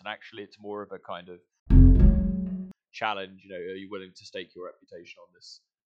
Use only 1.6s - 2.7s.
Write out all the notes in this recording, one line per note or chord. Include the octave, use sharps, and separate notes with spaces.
F1
F#3 G#3